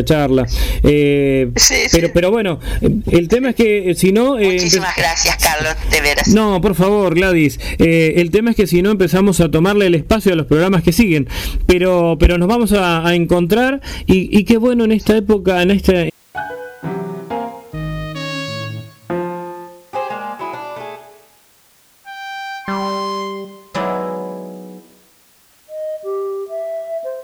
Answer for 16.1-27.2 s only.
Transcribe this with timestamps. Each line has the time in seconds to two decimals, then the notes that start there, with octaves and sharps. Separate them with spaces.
16.35 F#5 G#5 F#6 G6
16.50 B4
16.83 C3 E3 F#3 G4
17.30 A#3 C4 A#4 F5 G#5
17.73 G#1 D#3 D#5
18.15 C#4 C#5
18.48 A2
19.10 F3
19.93 G4 G#4 C5
20.10 G#3 A#3 D4
20.39 F#3 E4 G#4
20.53 D4
20.76 A3 G#4
22.07 G5
22.68 G3 C6
23.74 F#3 G#3 B3 D#4 E4 D5
25.69 D#5
26.04 G4
26.49 E5
27.04 C5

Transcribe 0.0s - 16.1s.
charla. Eh, sí, pero pero, pero bueno, el tema es que si no... Muchísimas gracias, Carlos, de veras. No, por favor, Gladys. el tema es que si no empezamos a tomarle el espacio a los programas que siguen, pero, pero nos vamos a, encontrar y, y, qué bueno en esta época, en este,